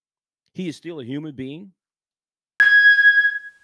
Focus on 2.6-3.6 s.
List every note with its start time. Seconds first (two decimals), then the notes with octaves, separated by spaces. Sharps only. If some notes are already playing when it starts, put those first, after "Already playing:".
Already playing: G#6